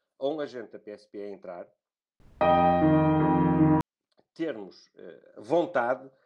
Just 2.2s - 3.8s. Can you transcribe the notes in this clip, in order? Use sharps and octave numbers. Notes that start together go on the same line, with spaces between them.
F2 D#5 G5
D#3
F2
D#3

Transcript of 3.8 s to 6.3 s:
termos uh, vontade